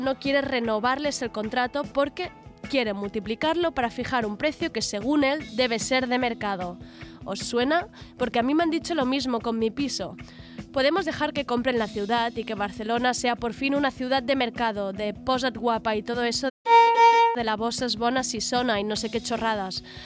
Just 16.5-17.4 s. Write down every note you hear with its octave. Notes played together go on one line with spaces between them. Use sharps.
A#4
A#4